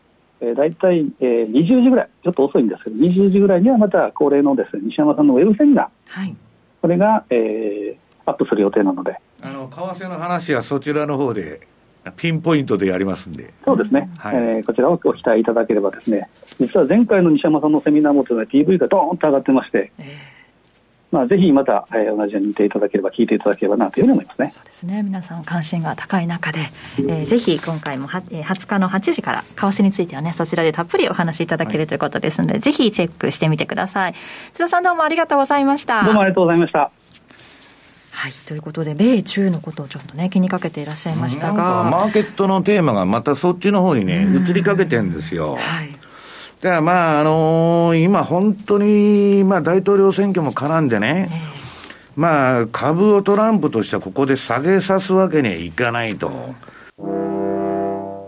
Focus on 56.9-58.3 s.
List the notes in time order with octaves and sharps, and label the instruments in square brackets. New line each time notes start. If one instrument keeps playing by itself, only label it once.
[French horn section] G2 E3